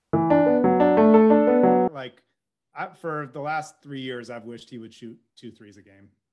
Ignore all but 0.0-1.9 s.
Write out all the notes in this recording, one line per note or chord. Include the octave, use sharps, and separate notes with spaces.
E3
D4
B3
F#3
D4
A3
A4
D4
B3
F#3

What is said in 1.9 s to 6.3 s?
Like, I, for the last three years, I've wished he would shoot two threes a game,